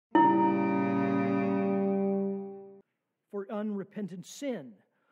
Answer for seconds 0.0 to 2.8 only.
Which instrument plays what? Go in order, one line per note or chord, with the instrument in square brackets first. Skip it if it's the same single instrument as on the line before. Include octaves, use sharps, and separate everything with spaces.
[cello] A#2 C#3 [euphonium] G3 [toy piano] E4